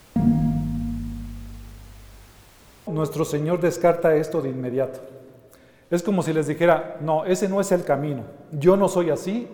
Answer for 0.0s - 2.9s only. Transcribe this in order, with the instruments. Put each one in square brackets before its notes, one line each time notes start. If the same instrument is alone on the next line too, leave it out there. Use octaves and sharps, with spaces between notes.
[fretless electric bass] G1 D#3 A#3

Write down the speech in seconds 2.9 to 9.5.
nuestro Señor descarta esto de inmediato. Es como si les dijera, no, ese no es el camino, yo no soy así